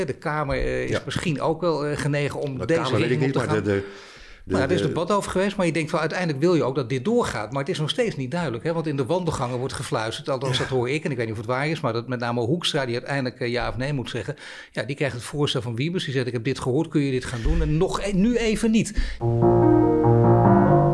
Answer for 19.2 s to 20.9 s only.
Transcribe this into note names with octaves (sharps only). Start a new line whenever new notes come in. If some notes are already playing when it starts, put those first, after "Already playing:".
A#2
A#1
D#4
A#3
A#2
A#1
G2
G1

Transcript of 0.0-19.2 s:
De Kamer is Ja. misschien ook wel genegen om De deze Kamer weet ik niet, te maar gaan. de... de, de, maar er is de- debat over geweest, maar je denkt van uiteindelijk wil je ook dat dit doorgaat. Maar het is nog steeds niet duidelijk, hè? want in de wandelgangen wordt gefluisterd. Althans, dat hoor ik en ik weet niet of het waar is. Maar dat met name Hoekstra, die uiteindelijk eh, ja of nee moet zeggen. Ja, die krijgt het voorstel van Wiebes. Die zegt, ik heb dit gehoord, kun je dit gaan doen? En nog, e- nu even niet.